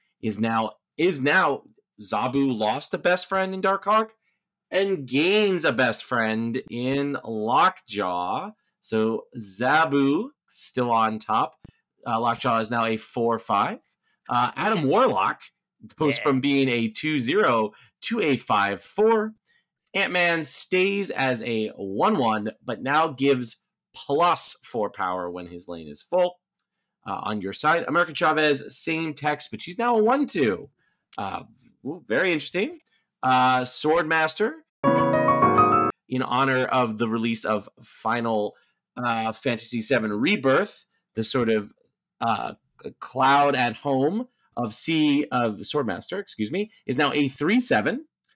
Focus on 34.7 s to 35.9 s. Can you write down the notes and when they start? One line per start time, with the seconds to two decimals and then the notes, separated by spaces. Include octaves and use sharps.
34.83 C#3 E3 B3 C#5
34.98 C#5
35.13 D#5
35.28 C#6
35.42 G#2 F#3 A#3 C#6
35.58 D#6
35.72 E6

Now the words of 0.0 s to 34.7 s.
is now is now Zabu lost a best friend in Darkhawk and gains a best friend in Lockjaw. So Zabu still on top. Uh, Lockjaw is now a 4 5. Uh, Adam Warlock goes yeah. from being a 2 0 to a 5 4. Ant Man stays as a 1 1, but now gives plus 4 power when his lane is full. Uh, on your side, America Chavez, same text, but she's now a 1 2. Uh, very interesting. Uh, Swordmaster,